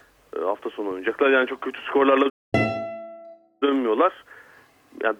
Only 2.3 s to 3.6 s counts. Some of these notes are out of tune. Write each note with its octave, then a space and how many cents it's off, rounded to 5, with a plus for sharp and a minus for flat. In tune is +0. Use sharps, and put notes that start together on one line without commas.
E5 +30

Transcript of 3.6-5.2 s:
dönmüyorlar. Yani